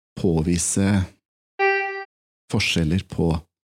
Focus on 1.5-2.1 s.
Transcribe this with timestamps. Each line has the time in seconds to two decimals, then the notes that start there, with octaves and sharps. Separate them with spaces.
1.59 G4